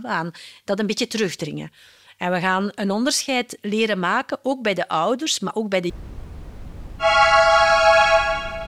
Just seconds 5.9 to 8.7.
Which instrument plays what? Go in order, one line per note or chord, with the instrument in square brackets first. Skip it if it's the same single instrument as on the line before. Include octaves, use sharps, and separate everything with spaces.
[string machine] E5 G#5 C#6 F6